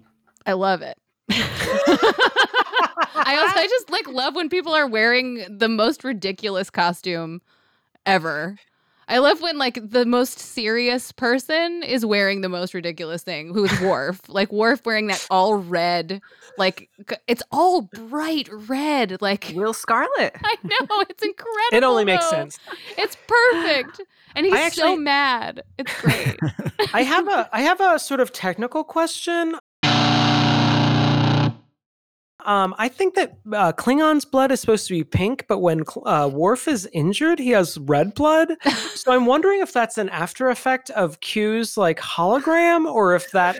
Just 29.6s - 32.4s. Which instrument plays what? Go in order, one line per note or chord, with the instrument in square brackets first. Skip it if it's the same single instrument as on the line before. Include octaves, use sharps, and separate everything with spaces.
[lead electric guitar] A#2 D3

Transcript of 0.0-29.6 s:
I love it. I also I just like love when people are wearing the most ridiculous costume ever. I love when like the most serious person is wearing the most ridiculous thing. Who is Worf? like Worf wearing that all red, like it's all bright red. Like Will Scarlet. I know it's incredible. It only makes though. sense. It's perfect, and he's I so mad. It's great. I have a I have a sort of technical question.